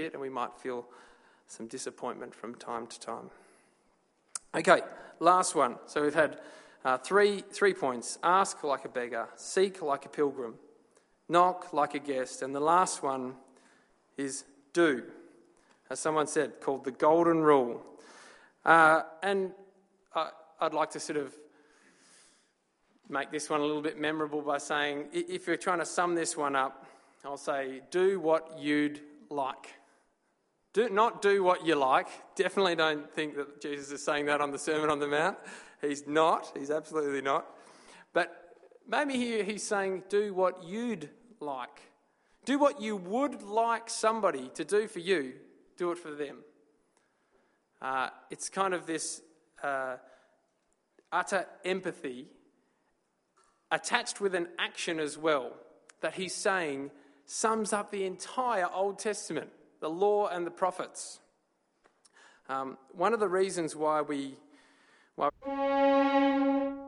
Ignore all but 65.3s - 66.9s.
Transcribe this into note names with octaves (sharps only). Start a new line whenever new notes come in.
C#4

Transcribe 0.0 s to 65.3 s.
it and we might feel some disappointment from time to time. Okay, last one. So we've had uh, three, three points ask like a beggar, seek like a pilgrim, knock like a guest, and the last one is do, as someone said, called the golden rule. Uh, and I, I'd like to sort of make this one a little bit memorable by saying if you're trying to sum this one up, I'll say, do what you'd like. Do, not do what you like. Definitely don't think that Jesus is saying that on the Sermon on the Mount. He's not. He's absolutely not. But maybe here he's saying, do what you'd like. Do what you would like somebody to do for you, do it for them. Uh, it's kind of this uh, utter empathy attached with an action as well that he's saying sums up the entire Old Testament, the law and the prophets. Um, one of the reasons why we, why